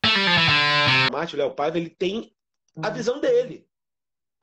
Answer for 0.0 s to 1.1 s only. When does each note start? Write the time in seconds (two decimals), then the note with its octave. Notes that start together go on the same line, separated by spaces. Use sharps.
0.04 A3
0.15 G3
0.27 F3
0.38 E3
0.49 D3
0.88 C3